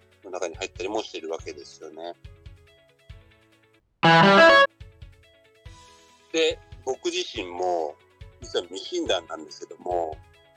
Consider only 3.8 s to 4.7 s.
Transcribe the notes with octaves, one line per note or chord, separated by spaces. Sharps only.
E3
G3
E4
C#5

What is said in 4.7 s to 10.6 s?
で、僕自身も、実は未診断なんですけども、